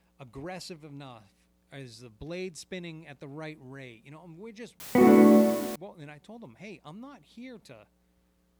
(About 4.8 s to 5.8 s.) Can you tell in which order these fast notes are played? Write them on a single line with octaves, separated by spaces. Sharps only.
B3 F#4 A3 E4 D4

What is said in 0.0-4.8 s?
aggressive enough? Is the blade spinning at the right rate? You know, and we're just.